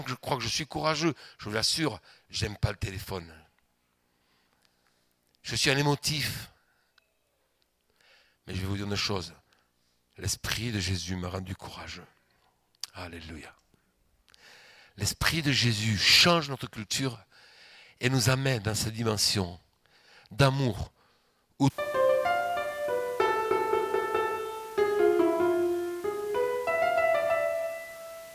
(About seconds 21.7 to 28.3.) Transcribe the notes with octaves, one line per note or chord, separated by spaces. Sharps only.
D5
C5
D5
F5
D5
B4
A4
A4
A4
A4
A4
G#4
F4
E4
F4
G#4
B4
E5
F5
E5
D5
E5